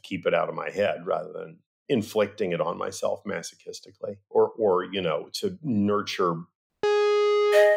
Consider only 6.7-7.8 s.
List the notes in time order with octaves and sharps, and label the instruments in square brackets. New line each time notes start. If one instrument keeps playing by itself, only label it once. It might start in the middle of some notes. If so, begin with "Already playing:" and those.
[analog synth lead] G#4
[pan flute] D#5